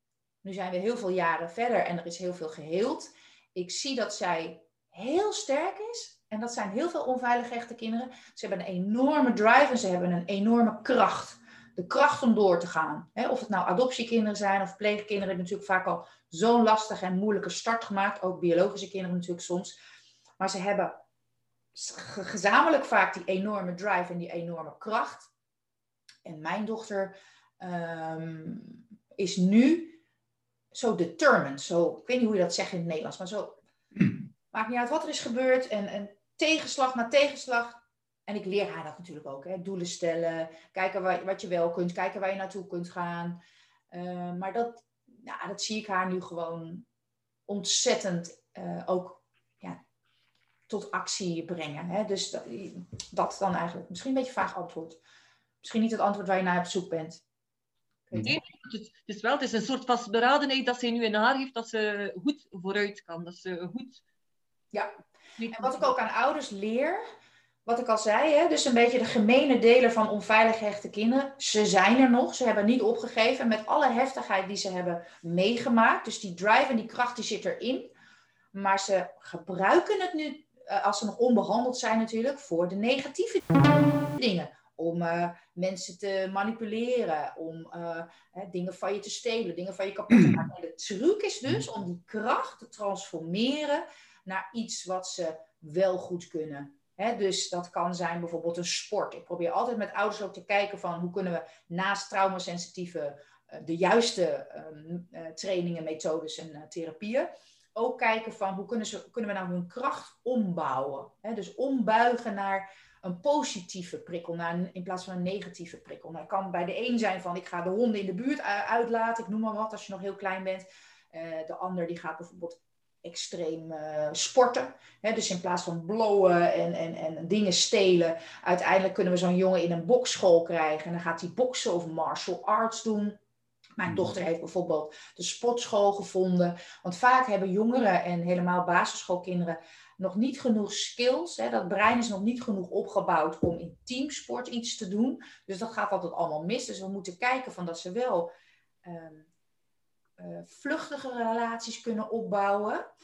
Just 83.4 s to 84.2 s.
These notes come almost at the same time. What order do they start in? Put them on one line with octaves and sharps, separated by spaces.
E3 C#4 C#3 D4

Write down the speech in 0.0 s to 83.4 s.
Nu zijn we heel veel jaren verder en er is heel veel geheeld. Ik zie dat zij heel sterk is. En dat zijn heel veel onveilig echte kinderen. Ze hebben een enorme drive en ze hebben een enorme kracht. De kracht om door te gaan. of het nou adoptiekinderen zijn of pleegkinderen, hebben natuurlijk vaak al zo'n lastige en moeilijke start gemaakt. Ook biologische kinderen natuurlijk soms. Maar ze hebben gezamenlijk vaak die enorme drive en die enorme kracht. En mijn dochter ehm, is nu zo determined. Zo, ik weet niet hoe je dat zegt in het Nederlands, maar zo Maakt niet uit wat er is gebeurd. En, en tegenslag na tegenslag. En ik leer haar dat natuurlijk ook. Hè. Doelen stellen. Kijken waar, wat je wel kunt. Kijken waar je naartoe kunt gaan. Uh, maar dat, ja, dat zie ik haar nu gewoon ontzettend uh, ook ja, tot actie brengen. Hè. Dus dat, dat dan eigenlijk. Misschien een beetje vaag antwoord. Misschien niet het antwoord waar je naar op zoek bent. Nee, het, is wel, het is een soort vastberadenheid dat ze nu in haar heeft, dat ze goed vooruit kan. Dat ze goed ja, en wat ik ook aan ouders leer, wat ik al zei, hè, dus een beetje de gemene delen van onveilig hechte kinderen. Ze zijn er nog, ze hebben niet opgegeven met alle heftigheid die ze hebben meegemaakt. Dus die drive en die kracht die zit erin. Maar ze gebruiken het nu, eh, als ze nog onbehandeld zijn natuurlijk, voor de negatieve